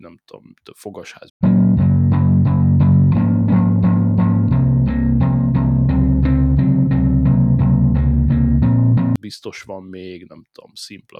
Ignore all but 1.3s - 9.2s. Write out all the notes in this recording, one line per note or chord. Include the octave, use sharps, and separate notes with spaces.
A#2 F#3 A#3 C#4
F#2 C#3 F#3 A#3
F#2 C#3 F#3 A#3
F#2 C#3 F#3 A#3
F#2 C#3 F#3 A#3
G#2 F3 A#3 C#4
G#2 F3 A#3 C#4
G#2 F3 A#3 C#4
G#2 F3 A#3 C#4
C2 C3 F3 A#3
C2 C3 F3 A#3
C2 C3 F3 A#3
C2 C3 F3 A#3
C#2 C3 F#3 C4
C#2 C3 F#3 C4
C#2 C3 F#3 C4
C#2 C3 F#3 C4
C#2 C3 F#3 A#3
C#2 C3 F#3 A#3
C#2 C3 F#3 A#3
C#2 C3 F#3 A#3
A#2 F3 C4
A#2 F3 C4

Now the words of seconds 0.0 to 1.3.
nem tudom, fogasház